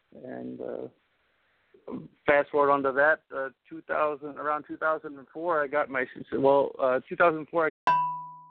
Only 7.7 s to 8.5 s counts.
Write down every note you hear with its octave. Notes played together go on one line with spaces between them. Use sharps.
B5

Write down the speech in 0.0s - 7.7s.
and uh, fast forward onto that, uh, 2000 around 2004, I got my well, uh, 2004 I